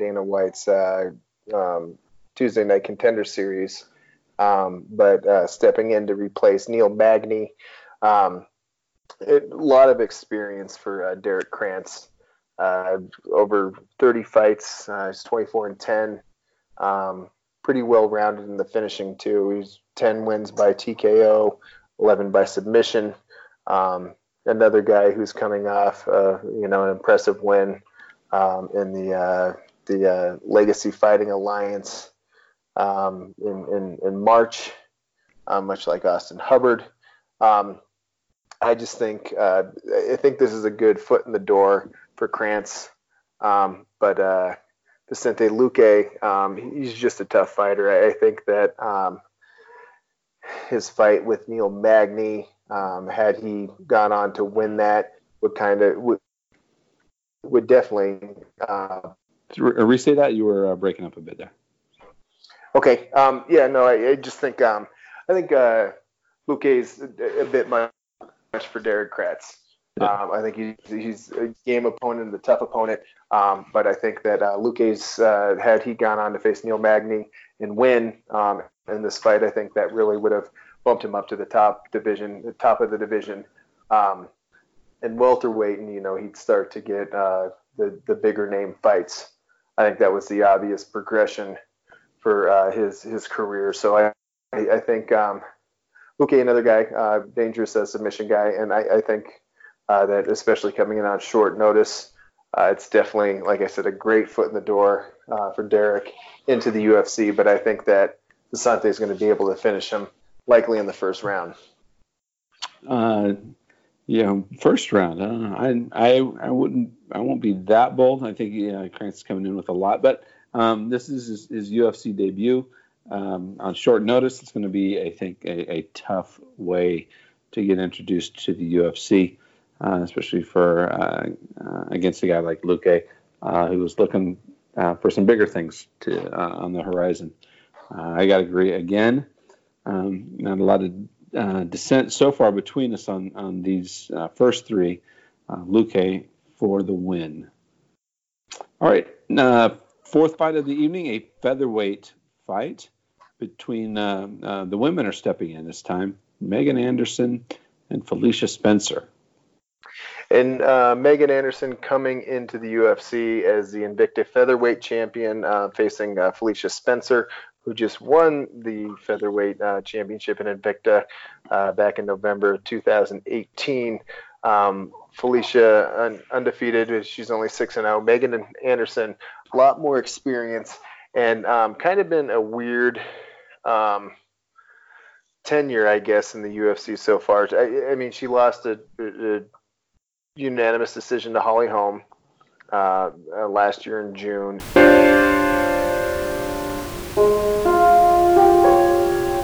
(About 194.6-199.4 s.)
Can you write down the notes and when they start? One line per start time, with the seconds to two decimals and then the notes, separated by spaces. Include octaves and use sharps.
194.76 D4 F4 G4 C5 C#5
197.17 G#3
197.65 F4
198.36 G4
198.64 C#5